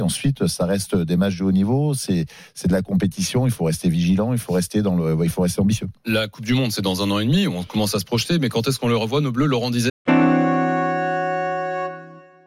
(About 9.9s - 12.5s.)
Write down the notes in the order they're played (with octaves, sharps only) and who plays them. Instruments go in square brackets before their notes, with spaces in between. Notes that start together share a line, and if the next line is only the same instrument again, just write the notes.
[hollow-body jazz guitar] E3 C4 D4 [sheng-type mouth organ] F#4 C#5